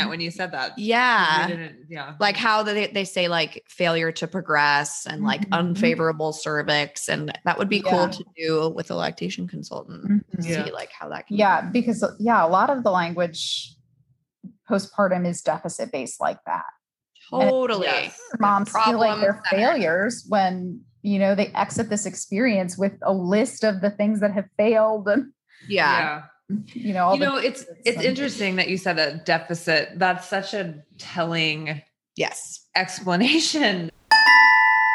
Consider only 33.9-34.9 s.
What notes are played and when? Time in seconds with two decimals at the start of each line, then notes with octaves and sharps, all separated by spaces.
34.11 A5 A6
34.26 B5 B6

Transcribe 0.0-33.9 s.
that when you said that. Yeah. Yeah. like how they, they say like failure to progress and like Mhm. unfavorable cervix and that would be Yeah. cool to do with a lactation consultant to Mhm. Yeah. see like how that can Yeah, because yeah, a lot of the language postpartum is deficit based like that. totally Yes. Moms feel like Problem they're center. failures when you know they exit this experience with a list of the things that have failed and yeah you know all You know, it's it's some- interesting that you said a deficit. That's such a telling yes explanation.